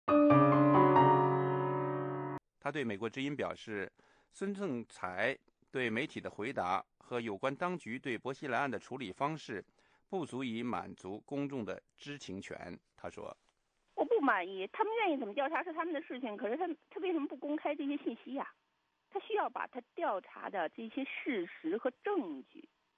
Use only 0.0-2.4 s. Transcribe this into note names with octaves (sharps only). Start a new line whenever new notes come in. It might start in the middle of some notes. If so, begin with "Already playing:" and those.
D4 D#6
C#3 D6
D4 C6
F#3 B5
C#3 A#5